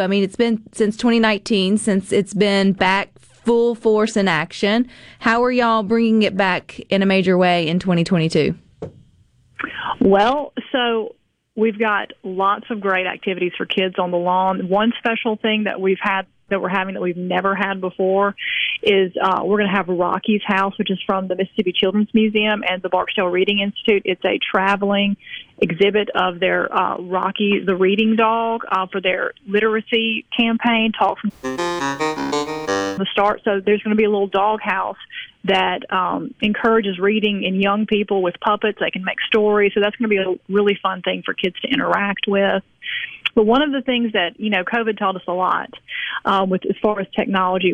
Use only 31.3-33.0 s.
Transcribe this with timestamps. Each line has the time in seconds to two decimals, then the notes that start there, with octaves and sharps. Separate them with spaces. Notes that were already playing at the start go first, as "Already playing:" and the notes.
31.44 C3
31.58 F3
31.80 C#3
32.00 D#3
32.17 C#2
32.32 D3
32.47 D#3
32.67 G2